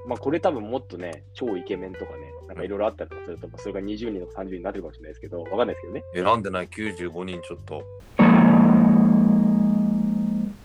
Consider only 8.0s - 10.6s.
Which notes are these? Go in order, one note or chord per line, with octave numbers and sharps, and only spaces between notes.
F3 G#3 A#3 D#4 C#5